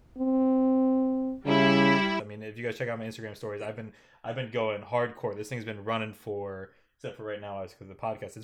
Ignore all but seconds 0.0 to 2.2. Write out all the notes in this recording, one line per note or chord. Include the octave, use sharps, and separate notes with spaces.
C4
C#3 G3 E4